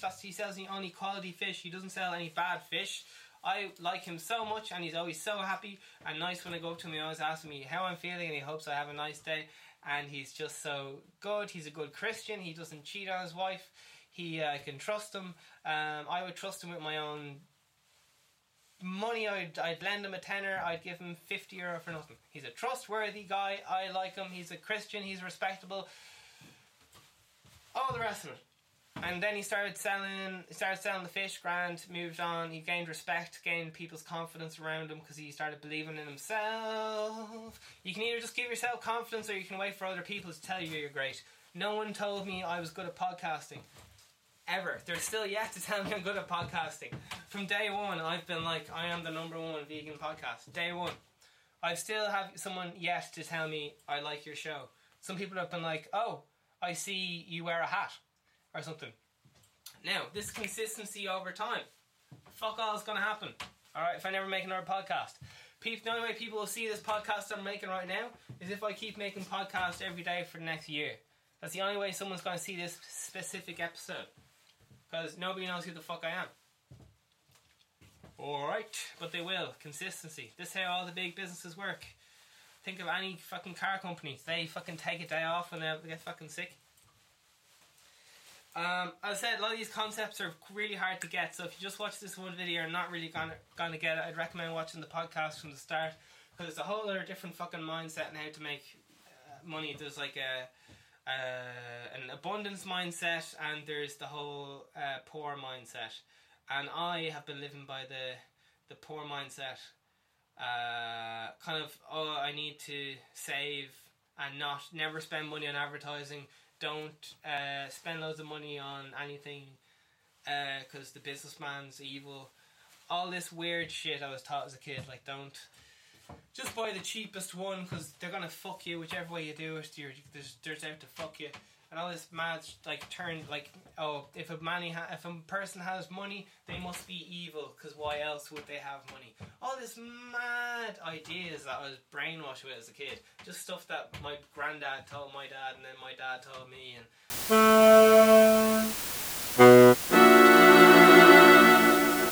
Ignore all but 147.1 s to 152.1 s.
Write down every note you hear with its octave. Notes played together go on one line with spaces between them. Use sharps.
A3
B2
F3 A#3 D4 F#4 E5 F#5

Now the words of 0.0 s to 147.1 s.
That's he sells me only quality fish. He doesn't sell any bad fish. I like him so much, and he's always so happy and nice when I go up to him. He always asks me how I'm feeling, and he hopes I have a nice day. And he's just so good. He's a good Christian. He doesn't cheat on his wife. He uh, can trust him. Um, I would trust him with my own money. I'd, I'd lend him a tenner. I'd give him 50 euro for nothing. He's a trustworthy guy. I like him. He's a Christian. He's respectable. All the rest of it. And then he started selling. Started selling the fish. Grand moved on. He gained respect, gained people's confidence around him because he started believing in himself. You can either just give yourself confidence, or you can wait for other people to tell you you're great. No one told me I was good at podcasting. Ever. They're still yet to tell me I'm good at podcasting. From day one, I've been like, I am the number one vegan podcast. Day one. I still have someone yet to tell me I like your show. Some people have been like, oh, I see you wear a hat or something. Now, this consistency over time, fuck all is going to happen. All right, if I never make another podcast. The only way people will see this podcast I'm making right now is if I keep making podcasts every day for the next year. That's the only way someone's going to see this specific episode. Because nobody knows who the fuck I am. Alright, but they will. Consistency. This is how all the big businesses work. Think of any fucking car company. They fucking take a day off and they get fucking sick. Um, as I said, a lot of these concepts are really hard to get. So if you just watch this one video, you're not really gonna gonna get it. I'd recommend watching the podcast from the start because it's a whole other different fucking mindset and how to make uh, money. There's like a uh, an abundance mindset and there's the whole uh, poor mindset. And I have been living by the the poor mindset. Uh, kind of oh, I need to save and not never spend money on advertising don't uh, spend loads of money on anything because the businessman's evil. All this weird shit I was taught as a kid, like don't just buy the cheapest one because they're gonna fuck you whichever way you do it. You're there's there's out to fuck you, and all this mad like turn like oh if a man ha- if a person has money they must be evil because why else would they have money? All this mad ideas that I was brainwashed with as a kid, just stuff that my granddad told my dad and then my dad told me and